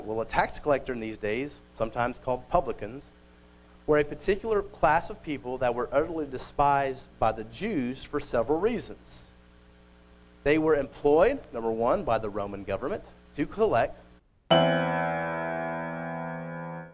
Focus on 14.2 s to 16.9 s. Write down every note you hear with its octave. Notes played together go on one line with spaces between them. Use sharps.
E2 C4 E5 F#7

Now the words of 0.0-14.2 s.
Well, a tax collector in these days, sometimes called publicans, were a particular class of people that were utterly despised by the Jews for several reasons. They were employed, number one, by the Roman government to collect